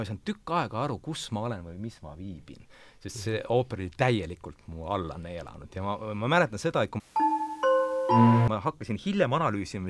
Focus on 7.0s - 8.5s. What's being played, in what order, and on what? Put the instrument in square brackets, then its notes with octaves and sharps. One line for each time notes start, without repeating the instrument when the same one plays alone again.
[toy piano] D#4 A5
C5 C6
[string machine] A#2 [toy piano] F4 A5 B5